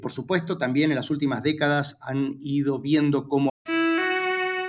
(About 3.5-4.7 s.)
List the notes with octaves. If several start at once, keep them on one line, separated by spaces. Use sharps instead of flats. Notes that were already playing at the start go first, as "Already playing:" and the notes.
E4
F#4